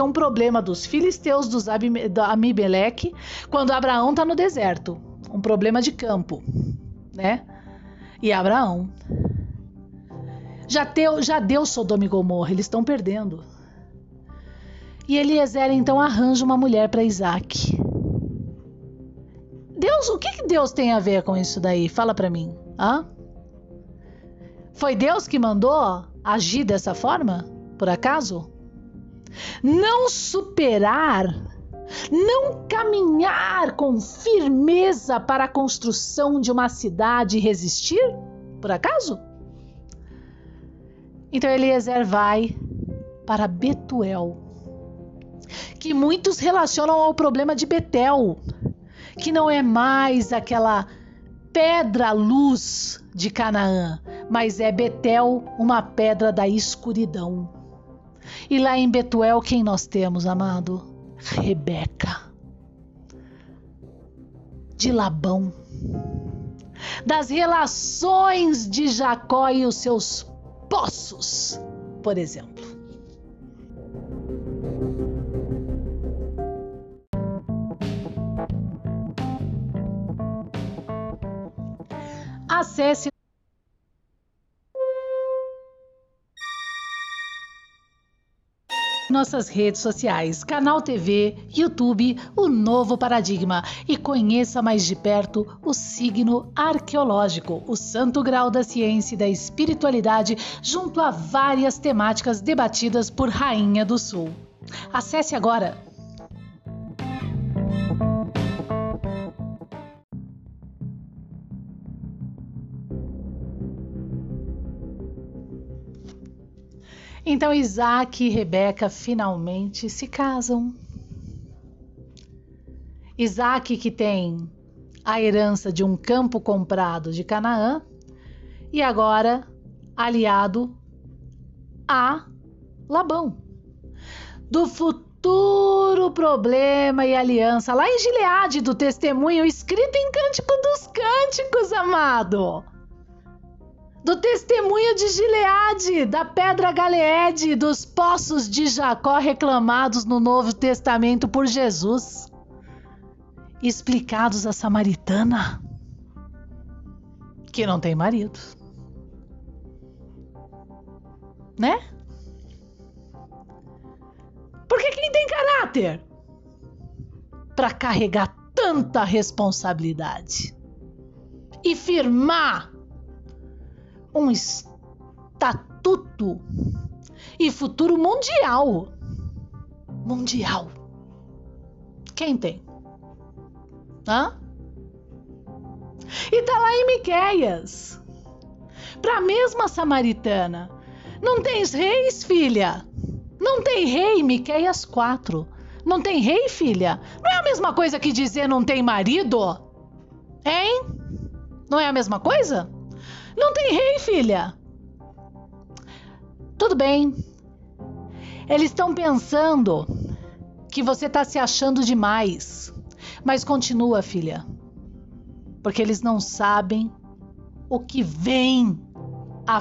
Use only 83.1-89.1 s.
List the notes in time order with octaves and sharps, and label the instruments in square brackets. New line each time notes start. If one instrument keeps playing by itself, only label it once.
[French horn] C5
[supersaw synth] D6 A#6
[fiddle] A#5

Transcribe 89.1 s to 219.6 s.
nossas redes sociais, Canal TV, YouTube, O Novo Paradigma e conheça mais de perto o signo arqueológico, o santo grau da ciência e da espiritualidade, junto a várias temáticas debatidas por Rainha do Sul. Acesse agora Então Isaac e Rebeca finalmente se casam. Isaac, que tem a herança de um campo comprado de Canaã, e agora aliado a Labão. Do futuro problema e aliança lá em Gileade do testemunho escrito em Cântico dos Cânticos, amado do testemunho de Gileade, da pedra Galeede, dos poços de Jacó reclamados no Novo Testamento por Jesus, explicados à samaritana que não tem marido. Né? Porque quem tem caráter para carregar tanta responsabilidade e firmar um estatuto e futuro mundial. Mundial. Quem tem? Hã? E tá lá em Miqueias. Pra mesma samaritana. Não tens reis, filha? Não tem rei, Miqueias 4. Não tem rei, filha? Não é a mesma coisa que dizer não tem marido? Hein? Não é a mesma coisa? Não tem rei, filha. Tudo bem. Eles estão pensando que você está se achando demais. Mas continua, filha. Porque eles não sabem o que vem à